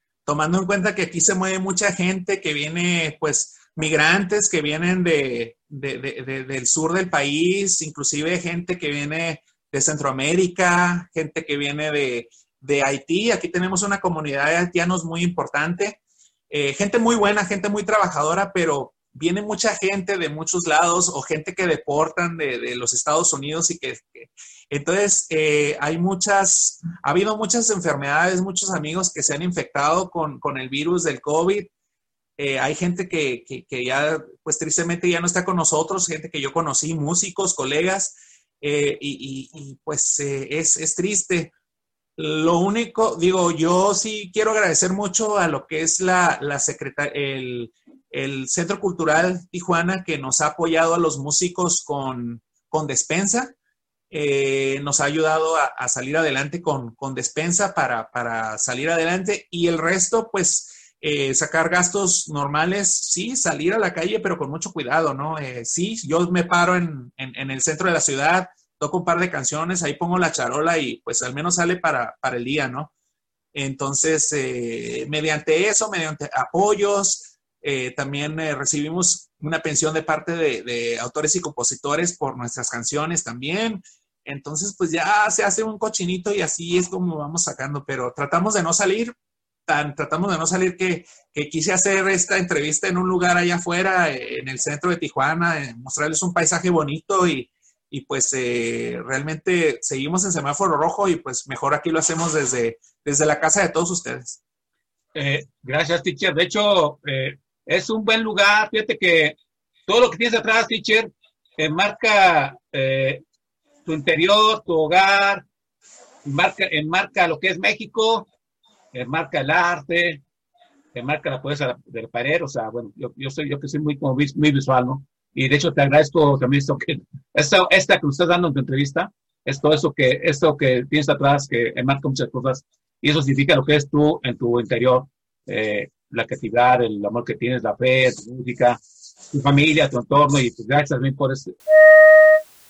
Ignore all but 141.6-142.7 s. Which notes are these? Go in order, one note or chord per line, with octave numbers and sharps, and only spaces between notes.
D#5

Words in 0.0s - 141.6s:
tomando en cuenta que aquí se mueve mucha gente que viene, pues, migrantes que vienen de, del sur del país, inclusive gente que viene de Centroamérica, gente que viene de, Haití. Aquí tenemos una comunidad de haitianos muy importante, eh, gente muy buena, gente muy trabajadora, pero viene mucha gente de muchos lados o gente que deportan de, los Estados Unidos y que, entonces eh, hay muchas, ha habido muchas enfermedades, muchos amigos que se han infectado con, el virus del COVID. Eh, hay gente que, ya, pues tristemente ya no está con nosotros, gente que yo conocí, músicos, colegas, eh, y, pues es, es triste. Lo único, digo, yo sí quiero agradecer mucho a lo que es la, la secretaria, el, el Centro Cultural Tijuana que nos ha apoyado a los músicos con, despensa. Eh, nos ha ayudado a, salir adelante con, despensa para, salir adelante y el resto, pues, eh, sacar gastos normales, sí, salir a la calle, pero con mucho cuidado, ¿no? Eh, sí, yo me paro en, el centro de la ciudad, toco un par de canciones, ahí pongo la charola y pues al menos sale para, para el día, ¿no? Entonces, mediante eso, mediante apoyos, eh, también eh, recibimos una pensión de parte de, autores y compositores por nuestras canciones también. Entonces, pues ya se hace un cochinito y así es como vamos sacando, pero tratamos de no salir, tratamos de no salir que, quise hacer esta entrevista en un lugar allá afuera, eh, en el centro de Tijuana, mostrarles un paisaje bonito y, pues realmente seguimos en semáforo rojo y pues mejor aquí lo hacemos desde, desde la casa de todos ustedes. gracias, teacher. De hecho, es un buen lugar. Fíjate que todo lo que tienes atrás, teacher, enmarca eh, tu interior, tu hogar, enmarca lo que es México, enmarca el arte, enmarca la poesía del pared. O sea, bueno, yo, soy yo que soy muy, muy visual, ¿no? Y de hecho te agradezco también esto que, esta, esta que estás dando en tu entrevista, es todo eso que, esto que tienes atrás, que enmarca muchas cosas, y eso significa lo que es tú en tu interior. Eh, la creatividad, el amor que tienes, la fe, tu música, tu familia, tu entorno, y pues gracias también por eso.